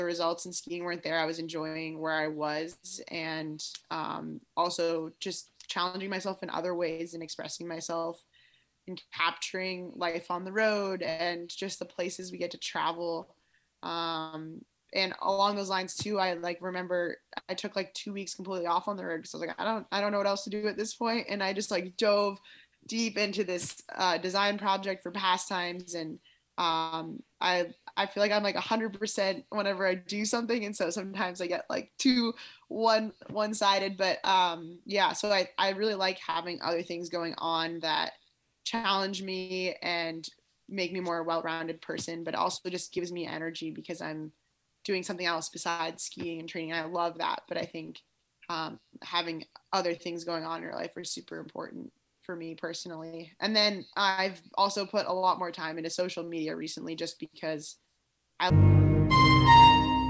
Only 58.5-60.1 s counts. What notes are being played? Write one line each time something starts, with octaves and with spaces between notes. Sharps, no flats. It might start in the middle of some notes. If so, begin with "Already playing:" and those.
Already playing: G1 G2 D#3
C2 C3 D#3 C6
A#5